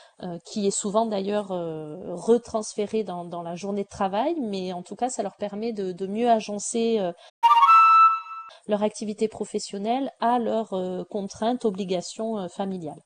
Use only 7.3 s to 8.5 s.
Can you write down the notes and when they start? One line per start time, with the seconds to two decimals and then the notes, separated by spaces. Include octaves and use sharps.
7.43 A#5
7.49 D6
7.55 A#5
7.61 C#6
7.67 E6